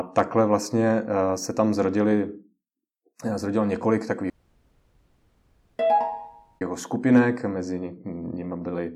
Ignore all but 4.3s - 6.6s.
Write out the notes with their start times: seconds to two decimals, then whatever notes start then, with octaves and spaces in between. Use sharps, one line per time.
5.79 E5
5.90 G#5
6.01 A#5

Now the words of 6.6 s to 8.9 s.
jako skupinek, mezi nimi byly